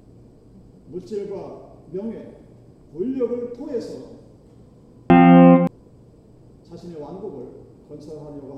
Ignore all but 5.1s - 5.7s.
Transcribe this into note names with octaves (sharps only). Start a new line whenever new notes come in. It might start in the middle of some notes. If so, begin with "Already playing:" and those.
Already playing: F3 C4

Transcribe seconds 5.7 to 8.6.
자신의 왕국을 건설하려고